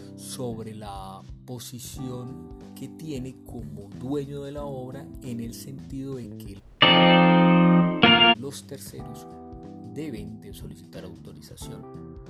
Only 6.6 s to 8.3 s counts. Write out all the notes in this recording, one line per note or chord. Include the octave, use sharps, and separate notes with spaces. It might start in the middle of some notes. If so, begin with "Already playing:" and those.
F3 C4 D#4 A4 D5
A#3 F4 A#4 F5